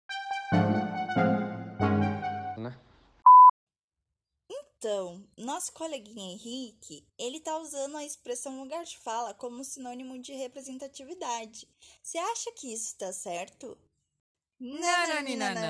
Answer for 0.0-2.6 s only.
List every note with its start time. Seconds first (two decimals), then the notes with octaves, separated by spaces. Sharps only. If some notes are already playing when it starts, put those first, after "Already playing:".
0.09 G5
0.31 G5
0.52 G#2 F3 A3 D4 F#5
0.74 F#5
0.95 F#5
1.09 F#5
1.16 A2 F3 G#3 C4 F5
1.79 G2 D#3 G#3 C#4 F#5
2.01 G5
2.22 F#5